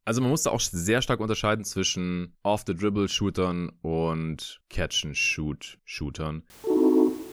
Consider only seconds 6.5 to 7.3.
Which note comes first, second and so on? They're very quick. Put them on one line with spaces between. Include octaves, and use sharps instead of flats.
A4 F#4 D#4 E4 C4